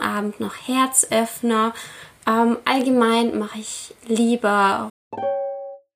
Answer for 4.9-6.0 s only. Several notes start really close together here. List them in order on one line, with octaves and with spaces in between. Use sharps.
A5 G5 C#5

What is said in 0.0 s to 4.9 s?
Abend noch Herzöffner. Ähm, allgemein mache ich lieber